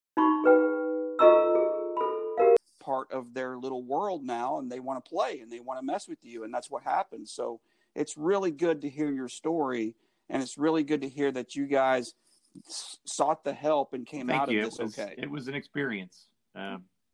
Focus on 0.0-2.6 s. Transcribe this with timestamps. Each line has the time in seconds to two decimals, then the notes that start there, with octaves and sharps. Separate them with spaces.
0.17 D#4 B5 C#6
0.44 G#4 B4 G5
1.19 F4 A4 D#5 A#5 C#6 E6
1.55 G#4
1.97 A4 B5
2.38 G4 A#4 F5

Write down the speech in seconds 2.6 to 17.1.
part of their little world now and they want to play and they want to mess with you and that's what happens so it's really good to hear your story and it's really good to hear that you guys sought the help and came Thank out you. of It this was, okay it was an experience. Um,